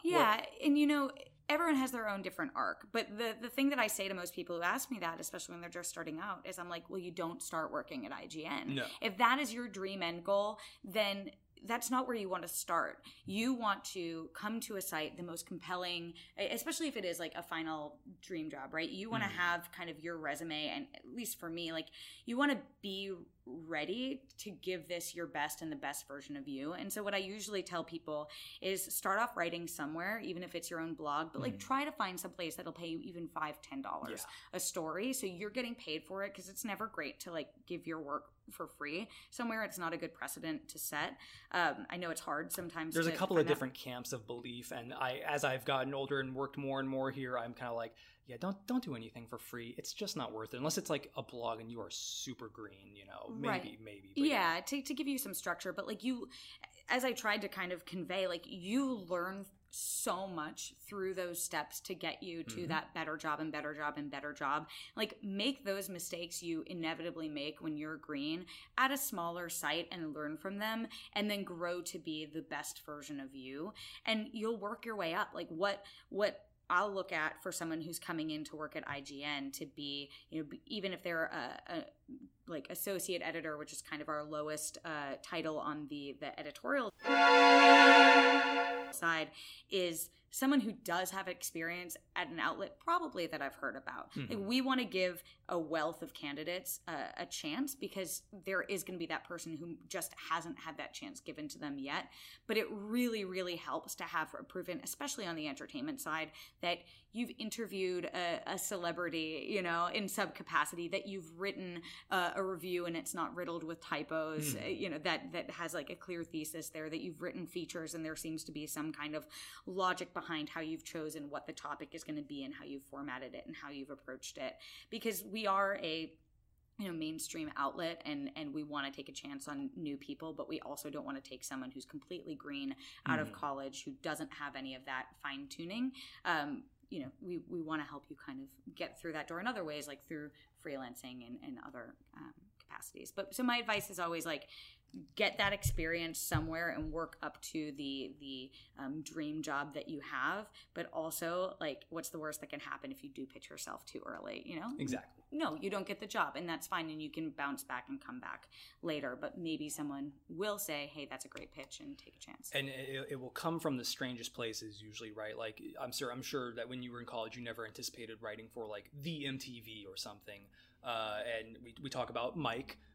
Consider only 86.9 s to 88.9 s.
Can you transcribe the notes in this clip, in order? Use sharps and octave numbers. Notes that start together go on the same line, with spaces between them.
C#4 B4 F5 A5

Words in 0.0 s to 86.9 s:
Yeah. What? and, you know, everyone has their own different arc. But the, the thing that I say to most people who ask me that, especially when they're just starting out, is I'm like, well, you don't start working at IGN. No. If that is your dream end goal, then that's not where you want to start. You want to come to a site the most compelling, especially if it is like a final dream job, right? You want to mm. have kind of your resume, and at least for me, like you want to be ready to give this your best and the best version of you. And so what I usually tell people is start off writing somewhere, even if it's your own blog, but like mm. try to find some place that'll pay you even five, ten dollars yeah. a story. So you're getting paid for it because it's never great to like give your work for free somewhere. It's not a good precedent to set. Um, I know it's hard sometimes. There's a couple of different camps of belief, and I, as I've gotten older and worked more and more here, I'm kind of like, yeah, don't don't do anything for free. It's just not worth it unless it's like a blog and you are super green, you know. Maybe, right. maybe. Yeah, yeah, to to give you some structure, but like you as I tried to kind of convey, like you learn so much through those steps to get you to mm-hmm. that better job and better job and better job. Like make those mistakes you inevitably make when you're green at a smaller site and learn from them and then grow to be the best version of you and you'll work your way up. Like what what I'll look at for someone who's coming in to work at IGN to be, you know, even if they're a, a like associate editor, which is kind of our lowest uh, title on the the editorial